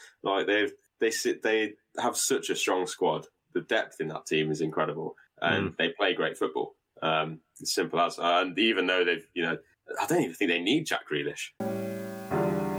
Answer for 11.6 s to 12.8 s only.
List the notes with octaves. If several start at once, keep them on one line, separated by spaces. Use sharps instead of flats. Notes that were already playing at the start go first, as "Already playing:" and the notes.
Already playing: A2 G3 C#4
E2 D3 G3 D4 F4